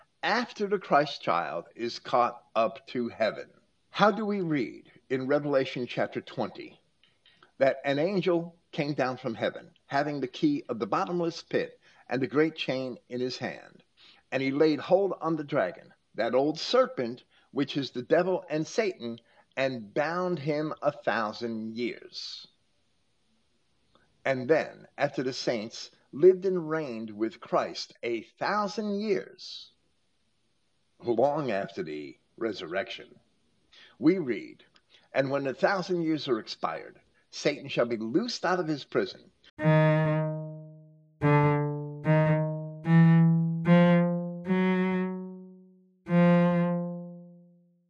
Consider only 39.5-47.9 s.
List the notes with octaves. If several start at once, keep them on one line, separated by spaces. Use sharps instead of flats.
D#3
D3
D#3
E3
F3
F#3
F3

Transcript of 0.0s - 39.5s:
after the Christ child is caught up to heaven? How do we read in Revelation chapter 20 that an angel came down from heaven, having the key of the bottomless pit and the great chain in his hand? And he laid hold on the dragon, that old serpent, which is the devil and Satan, and bound him a thousand years. And then, after the saints lived and reigned with Christ a thousand years, long after the resurrection, we read, And when the thousand years are expired, Satan shall be loosed out of his prison,